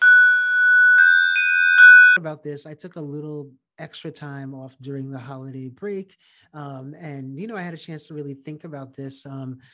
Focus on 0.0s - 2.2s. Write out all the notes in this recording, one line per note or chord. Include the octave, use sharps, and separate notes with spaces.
F#6
G6
D#7
F#6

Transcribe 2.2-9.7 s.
about this. I took a little extra time off during the holiday break. Um, and, you know, I had a chance to really think about this. Um,